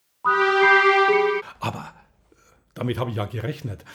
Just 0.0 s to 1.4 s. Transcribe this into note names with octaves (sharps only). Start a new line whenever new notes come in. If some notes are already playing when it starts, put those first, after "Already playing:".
G4 B5 D#6 F#6
B5 G6 C7
G#4 C#7